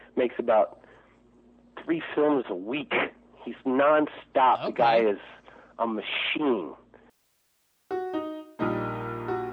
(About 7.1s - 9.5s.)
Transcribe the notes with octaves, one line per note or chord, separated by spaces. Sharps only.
F#4
D#4
A#1 A#2 G3 A#3 D#4
F#4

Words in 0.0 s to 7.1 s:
makes about three films a week. He's nonstop. The guy is a machine.